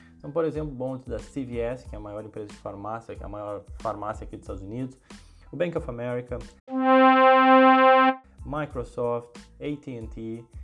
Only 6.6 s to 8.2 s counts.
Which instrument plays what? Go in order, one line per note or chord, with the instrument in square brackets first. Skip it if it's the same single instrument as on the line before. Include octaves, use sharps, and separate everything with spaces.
[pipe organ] C4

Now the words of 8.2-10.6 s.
Microsoft, AT&T,